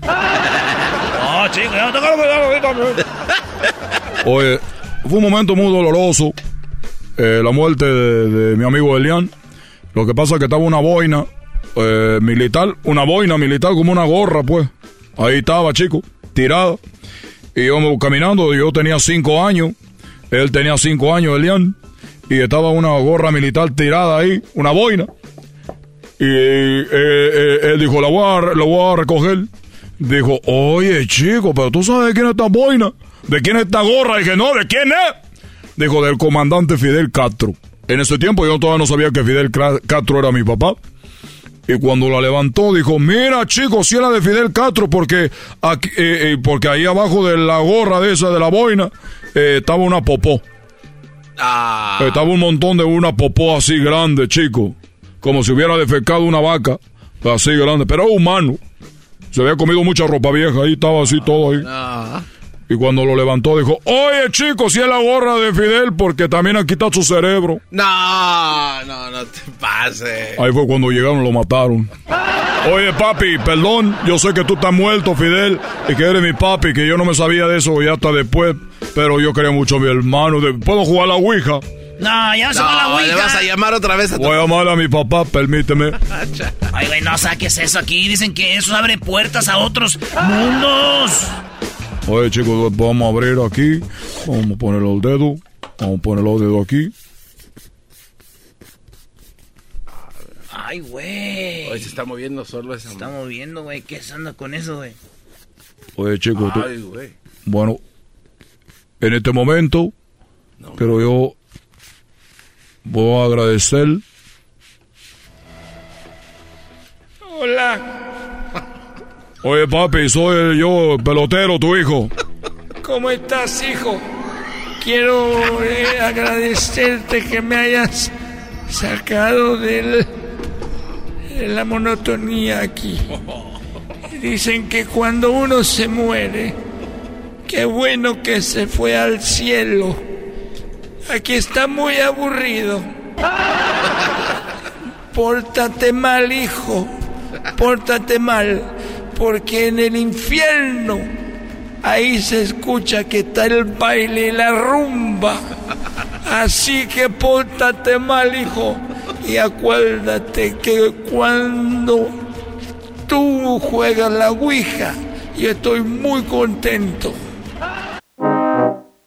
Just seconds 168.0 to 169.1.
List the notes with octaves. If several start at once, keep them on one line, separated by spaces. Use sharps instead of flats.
D3 G#3 C4 D#4
B2 G3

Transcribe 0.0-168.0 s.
No, chico, yo no tengo que imitar a mí también. Oye, fue un momento muy doloroso. Eh, la muerte de, mi amigo Elian. Lo que pasa es que estaba una boina eh, militar, una boina militar como una gorra, pues. Ahí estaba, chico, tirada. Y íbamos caminando, yo tenía cinco años, él tenía cinco años, Elian. Y estaba una gorra militar tirada ahí, una boina. Y eh, eh, él dijo, la voy, a, la voy a recoger. Dijo, oye, chico, pero tú sabes de quién es esta boina, de quién es esta gorra. dije, no, ¿de quién es? Dijo, del comandante Fidel Castro. En ese tiempo yo todavía no sabía que Fidel Castro era mi papá. Y cuando la levantó, dijo, mira, chicos, si era de Fidel Castro, porque aquí, eh, eh, porque ahí abajo de la gorra de esa, de la boina, eh, estaba una popó. Ah. Estaba un montón de una popó así grande, chico. Como si hubiera defecado una vaca. Así grande, pero humano. Se había comido mucha ropa vieja, ahí estaba así todo ahí. Ah. Y cuando lo levantó dijo, oye chicos, si es la gorra de Fidel porque también aquí está su cerebro. No, no, no te pases. Ahí fue cuando llegaron y lo mataron. Oye papi, perdón, yo sé que tú estás muerto, Fidel, y que eres mi papi, que yo no me sabía de eso ya hasta después, pero yo quería mucho a mi hermano. De- ¿Puedo jugar a la Ouija? No, ya se va la No, le Ouija. vas a llamar otra vez a tu... Voy a llamar a mi papá, permíteme. Ay, güey, no saques eso aquí. Dicen que eso abre puertas a otros mundos. Oye chicos, vamos a abrir aquí, vamos a poner los dedos, vamos a poner los dedos aquí. Ay, güey. Hoy se está moviendo solo esa Se está moviendo, güey. ¿Qué se anda con eso, güey? Oye chicos, tú- Ay, güey. bueno, en este momento, pero yo voy a agradecer Hola, Oye, papi, soy yo, pelotero, tu hijo. ¿cómo estás, hijo? Quiero eh, agradecerte que me hayas sacado de la monotonía aquí. Dicen que cuando uno se muere, qué bueno que se fue al cielo. Aquí está muy aburrido. Pórtate mal, hijo. Pórtate mal. Porque en el infierno ahí se escucha que está el baile y la rumba. Así que pórtate mal, hijo. Y acuérdate que cuando tú juegas la Ouija, yo estoy muy contento.